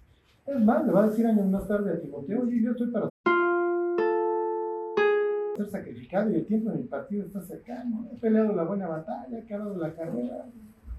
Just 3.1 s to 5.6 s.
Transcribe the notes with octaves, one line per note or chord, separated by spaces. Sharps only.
F4
A4
G#4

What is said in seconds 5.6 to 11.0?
ser sacrificado y el tiempo en el partido está cercano. He peleado la buena batalla, he acabado la carrera.